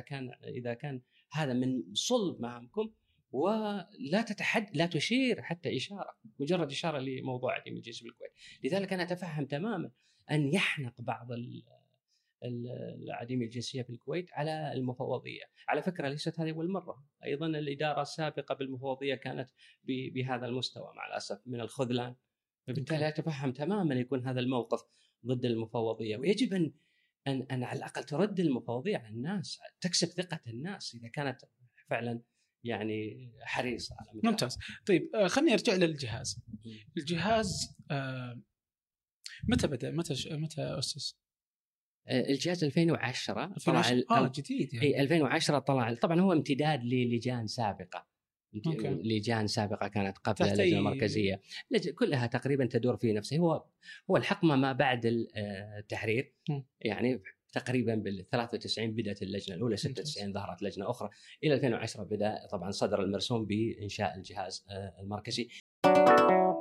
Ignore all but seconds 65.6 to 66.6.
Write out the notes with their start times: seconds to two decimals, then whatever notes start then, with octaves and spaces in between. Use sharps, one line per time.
65.84 F#3 D4
65.95 D4
66.06 B3 E4 F#4 A4
66.18 E4
66.29 F#3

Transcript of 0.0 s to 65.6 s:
كان إذا كان هذا من صلب مهامكم ولا تتحد لا تشير حتى إشارة مجرد إشارة لموضوع عديم الجنس بالكويت. لذلك أنا أتفهم تماما أن يحنق بعض العديم الجنسية في الكويت على المفوضية، على فكرة ليست هذه أول مرة، أيضا الإدارة السابقة بالمفوضية كانت بهذا المستوى مع الأسف من الخذلان، فبالتالي أتفهم تماما يكون هذا الموقف ضد المفوضية، ويجب ان ان أن على الأقل ترد المفوضية على الناس، تكسب ثقة الناس إذا كانت فعلا يعني حريصة على ممتاز. طيب آه، خليني أرجع للجهاز الجهاز. آه، متى بدأ؟ متى متى أسس؟ آه، الجهاز 2010 طلع آه جديد يعني. إي 2010 طلع طبعا هو امتداد للجان سابقة. أوكي. لجان سابقة كانت قبل اللجنة المركزية. كلها تقريبا تدور في نفسه هو هو الحقبه ما بعد التحرير. يعني تقريبا بال 93 بدأت اللجنة الأولى 96 ظهرت لجنة أخرى. إلى 2010 بدأ طبعا صدر المرسوم بإنشاء الجهاز آه، المركزي